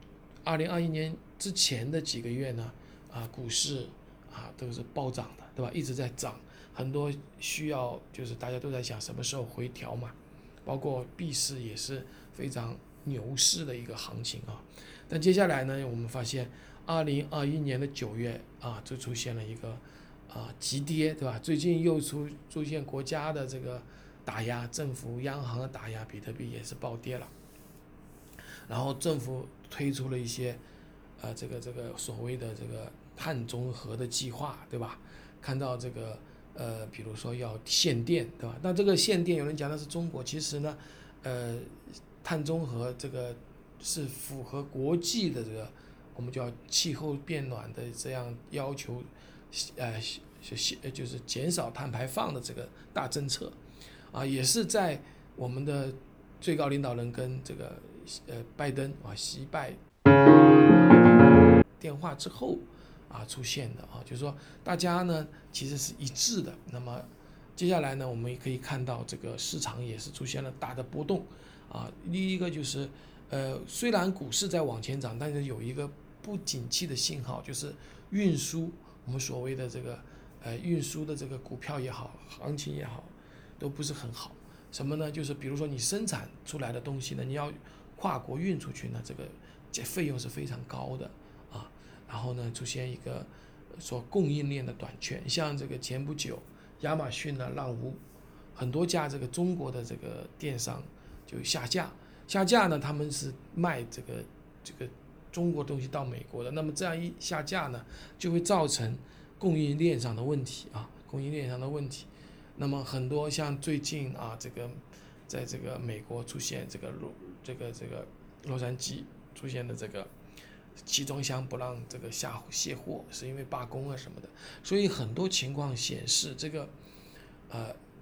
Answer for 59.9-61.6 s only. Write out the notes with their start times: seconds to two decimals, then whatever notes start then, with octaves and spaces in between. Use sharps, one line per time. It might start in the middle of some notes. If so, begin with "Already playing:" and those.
60.05 C#3 C#4
60.26 D#3 F4
60.47 G#4
60.69 F3
60.90 A#2 F3
61.05 A#2
61.12 A#3
61.19 C#3
61.33 F2